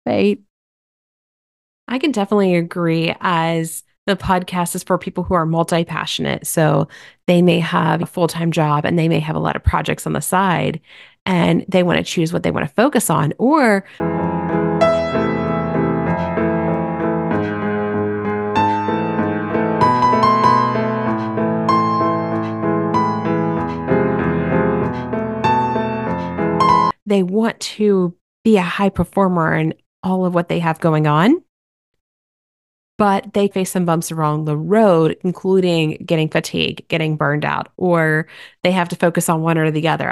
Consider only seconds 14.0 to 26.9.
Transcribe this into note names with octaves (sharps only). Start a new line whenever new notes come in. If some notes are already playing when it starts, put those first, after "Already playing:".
Already playing: F2 E3 G#3
F2
E3 G#3
E2 E5
C3 E3 A3
E2
C3 E3 A3
F2
E3 A3
F2
E3 A3
G#2
G#3
G#2
G#3
G#2 A5
E3 A3
G#2
E3 A3
B2 B5
B5
A3
C6
B2 B5
A3
A2
E3 A3
A2 C6
E3 A3
A2
E3 G#3
A2 B5
E3 G#3
E2
C3 F3 G#3
E2
C3 F3 G#3
B2
A3
B2 A5
A3
F2
E3 G#3
C6
B5